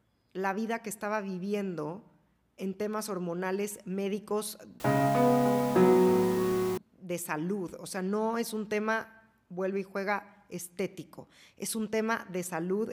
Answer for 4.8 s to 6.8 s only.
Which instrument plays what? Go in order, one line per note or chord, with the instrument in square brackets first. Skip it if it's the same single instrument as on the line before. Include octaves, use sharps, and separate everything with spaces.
[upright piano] C#3 [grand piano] G#3
[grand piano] B3
G#3
[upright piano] F#3 [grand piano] B3
[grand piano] A2
F#4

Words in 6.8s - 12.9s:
de salud. O sea, no es un tema, vuelve y juega, estético, es un tema de salud